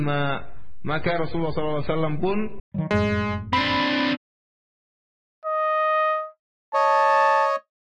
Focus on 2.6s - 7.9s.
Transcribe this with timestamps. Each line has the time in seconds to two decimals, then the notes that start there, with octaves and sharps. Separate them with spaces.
2.74 D#3 F#3 G3
2.91 F1 F#2 A2 G#3
3.53 C4 D4 B5
5.46 D#5
6.74 C#5 D#5 A5